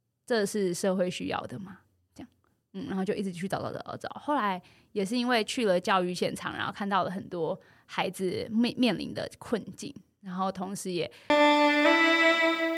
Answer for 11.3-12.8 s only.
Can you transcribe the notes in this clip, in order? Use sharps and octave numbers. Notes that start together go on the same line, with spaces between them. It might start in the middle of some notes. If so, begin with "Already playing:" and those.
Already playing: D4
E4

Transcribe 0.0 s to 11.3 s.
这是社会需要的吗？这样，嗯，然后就一直去找找找找找。后来也是因为去了教育现场，然后看到了很多孩子面面临的困境，然后同时也，